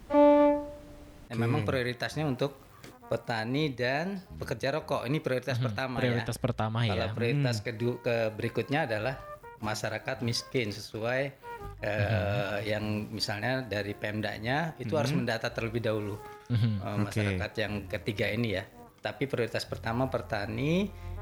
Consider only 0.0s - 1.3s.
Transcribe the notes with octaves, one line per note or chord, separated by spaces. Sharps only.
D4